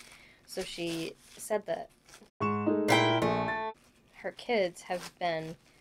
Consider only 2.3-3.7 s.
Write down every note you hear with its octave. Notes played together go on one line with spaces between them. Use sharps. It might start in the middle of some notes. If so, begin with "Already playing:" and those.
G#2 C#6 E7
G#3 A3 D#4
A#2 E4 G5
A#1 A3
A6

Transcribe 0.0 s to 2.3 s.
So she said that